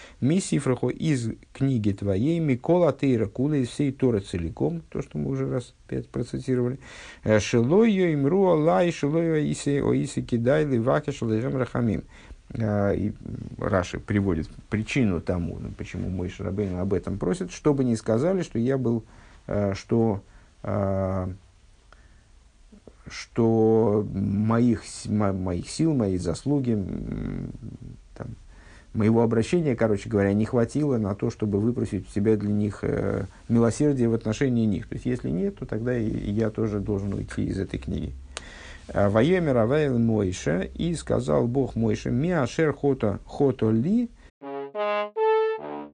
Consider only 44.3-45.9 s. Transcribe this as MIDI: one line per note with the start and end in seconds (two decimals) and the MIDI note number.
44.42 44.65 49
44.75 45.01 56
45.18 45.54 69
45.59 45.82 38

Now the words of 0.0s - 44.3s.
Миссифраху из книги твоей, Микола Тейра Кула, из всей Торы целиком, то, что мы уже раз пять процитировали. «Э, Шилойо имру Аллай, шилойо иси оиси кидай ливаки шалайрем рахамим. А, и Раши приводит причину тому, ну, почему мой Шарабейн об этом просит, чтобы не сказали, что я был, а, что, что моих, моих сил, моей заслуги, там, моего обращения, короче говоря, не хватило на то, чтобы выпросить у себя для них э, милосердие в отношении них. То есть, если нет, то тогда и я тоже должен уйти из этой книги. Э, Воемер Авайл Мойше, и сказал Бог Мойше, Миашер хото, хото ли